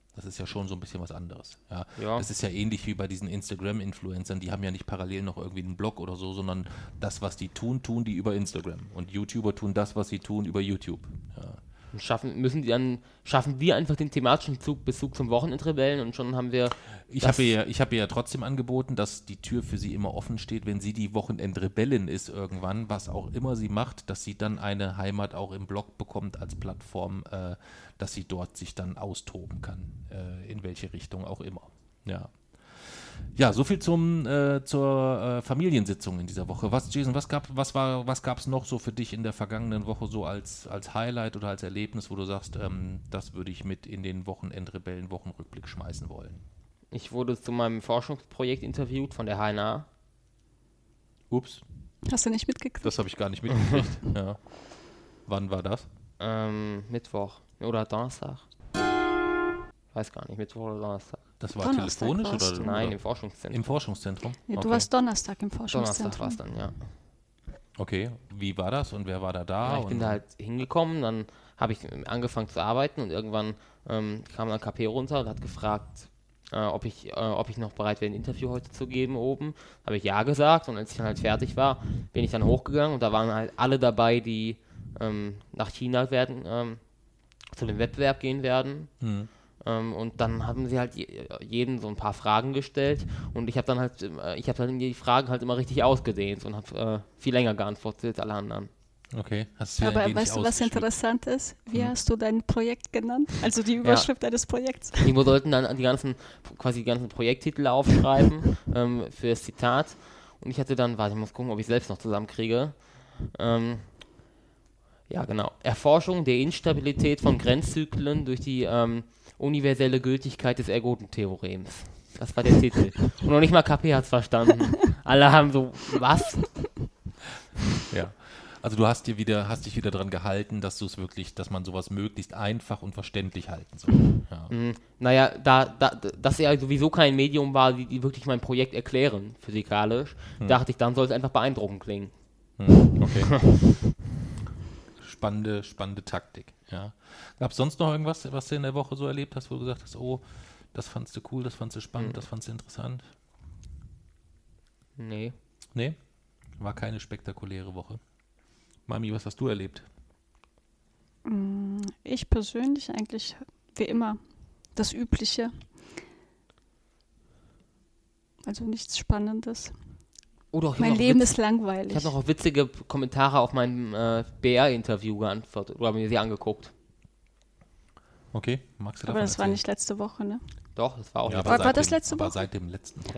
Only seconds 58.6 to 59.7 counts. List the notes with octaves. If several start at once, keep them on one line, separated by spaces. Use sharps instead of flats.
D#4 F4 F#4 G#4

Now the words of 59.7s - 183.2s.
Weiß gar nicht, Mittwoch oder Donnerstag. Das war Donnerstag telefonisch oder? Nein, im Forschungszentrum. Im Forschungszentrum? Ja, du Okay. warst Donnerstag im Donnerstag war es Forschungszentrum. dann, ja. Okay, wie war das und wer war da da? ja ich bin da halt hingekommen, dann habe ich angefangen zu arbeiten und irgendwann ähm, kam dann KP runter und hat gefragt, äh, ob, ich, äh, ob ich noch bereit wäre, ein Interview heute zu geben oben. Habe ich ja gesagt und als ich dann halt fertig war, bin ich dann hochgegangen und da waren halt alle dabei, die ähm, nach China werden, ähm, zu dem Wettbewerb gehen werden. Hm. Ähm, und dann haben sie halt je, jeden so ein paar Fragen gestellt und ich habe dann halt, äh, ich habe dann die Fragen halt immer richtig ausgedehnt und habe äh, viel länger geantwortet als alle anderen. Okay, hast du ja Aber weißt du, was interessant ist? Wie Hm. hast du dein Projekt genannt? Also die Überschrift deines Projekts. Die sollten dann die ganzen, quasi die ganzen Projekttitel aufschreiben ähm, für das Zitat. Und ich hatte dann, warte, ich muss gucken, ob ich selbst noch zusammenkriege. Ähm, ja, genau. Erforschung der Instabilität von Grenzzyklen durch die ähm, universelle Gültigkeit des Ergotentheorems. Das war der Titel. Und noch nicht mal KP hat es verstanden. Alle haben so, was? Ja. Also du hast dir wieder, hast dich wieder dran gehalten, dass du es wirklich, dass man sowas möglichst einfach und verständlich halten soll. Ja. Mm, Naja, da, da, dass er sowieso kein Medium war, die, die wirklich mein Projekt erklären, physikalisch, dachte ich, dann soll es einfach beeindruckend klingen. Hm, okay. spannende, spannende Taktik. Ja. Gab es sonst noch irgendwas, was du in der Woche so erlebt hast, wo du gesagt hast, oh, das fandst du cool, das fandst du spannend, Hm. das fandst du interessant? Nee. Nee? War keine spektakuläre Woche. Mami, was hast du erlebt? Mm, Ich persönlich eigentlich wie immer das Übliche. Also nichts Spannendes. Oh doch, Mein Leben Witz- ist langweilig. Ich habe noch auf witzige Kommentare auf mein äh, BR-Interview geantwortet oder mir sie angeguckt. Okay, magst du Aber davon das war erzählen? nicht letzte Woche, ne? Doch, das war auch Ja, letzte aber War- war das letzte aber Woche? seit dem letzten Woche.